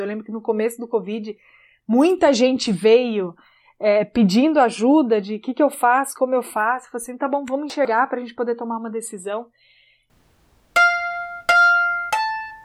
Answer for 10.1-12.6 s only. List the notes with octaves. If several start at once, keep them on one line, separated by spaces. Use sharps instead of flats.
F5
F5
A5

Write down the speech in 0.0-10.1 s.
Eu lembro que no começo do Covid, muita gente veio é, pedindo ajuda de o que, que eu faço, como eu faço. Eu falei assim, tá bom, vamos enxergar para a gente poder tomar uma decisão